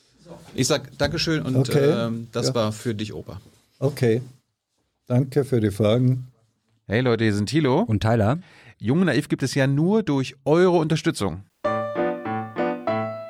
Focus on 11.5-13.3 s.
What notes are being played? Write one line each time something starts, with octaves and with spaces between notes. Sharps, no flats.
A2 D5
F3 B3 D4
A2
F3 B3 D4
A2 E5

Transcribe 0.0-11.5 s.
Ich sag Dankeschön und okay. ähm, das ja. war für dich, Opa. Okay. Danke für die Fragen. Hey Leute, hier sind Thilo und Tyler. Jung Naiv gibt es ja nur durch eure Unterstützung.